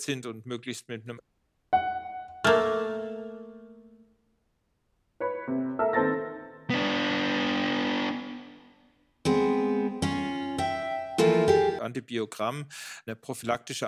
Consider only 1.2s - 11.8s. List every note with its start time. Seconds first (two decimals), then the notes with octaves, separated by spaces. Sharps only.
1.73 F#5
2.44 A3 A#3 F6
5.20 B4 C#5 B5
5.47 C3
5.79 A4 A#4 E5 E6
5.93 D#3 C4 A4 B4 A6 A#6
6.70 B3 D4
9.25 G#3 B3 C4
10.02 C#4 F4 C#5
10.58 E5 G5
11.18 E3 F3 A3 A#3 E4 F4
11.48 G4 G#4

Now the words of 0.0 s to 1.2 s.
sind und möglichst mit einem